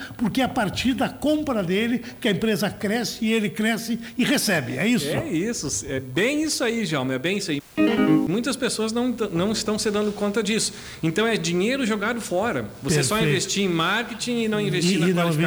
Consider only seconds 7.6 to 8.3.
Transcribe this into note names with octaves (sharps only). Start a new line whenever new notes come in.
G#3 D#4
A#3
G#3 C4 D#4
D#3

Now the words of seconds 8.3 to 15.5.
Muitas pessoas não, não estão se dando conta disso. Então é dinheiro jogado fora. Você só Perfeito. investir em marketing e não investir e, na e não qualificação.